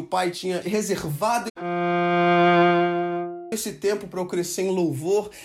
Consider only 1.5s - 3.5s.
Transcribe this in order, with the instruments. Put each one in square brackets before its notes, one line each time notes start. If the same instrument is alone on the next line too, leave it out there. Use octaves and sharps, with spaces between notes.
[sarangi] F3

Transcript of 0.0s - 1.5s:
o pai tinha reservado